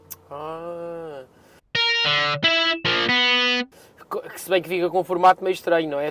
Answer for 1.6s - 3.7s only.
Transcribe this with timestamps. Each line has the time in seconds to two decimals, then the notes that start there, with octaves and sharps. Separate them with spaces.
1.75 A#4
2.05 D3
2.44 E4 E5
2.85 F3 A#3
3.09 B3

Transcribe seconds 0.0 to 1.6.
Ah,